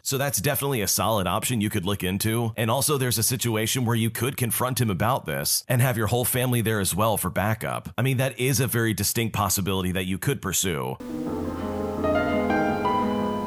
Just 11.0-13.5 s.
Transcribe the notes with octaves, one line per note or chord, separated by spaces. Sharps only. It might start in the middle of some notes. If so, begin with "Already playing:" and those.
Already playing: B3 D4
D#3
F2
C4
G#3
D3
F2
D#5
B3 F5
G#3
D#3 G5
G#2
B3 B5
G#3
F3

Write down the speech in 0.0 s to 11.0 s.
So that's definitely a solid option you could look into. And also, there's a situation where you could confront him about this and have your whole family there as well for backup. I mean, that is a very distinct possibility that you could pursue.